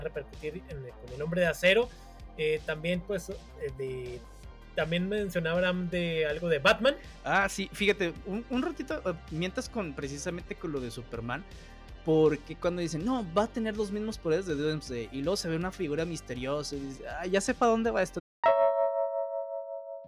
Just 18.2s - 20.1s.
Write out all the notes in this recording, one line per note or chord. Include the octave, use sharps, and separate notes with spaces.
C#5 E5 A#5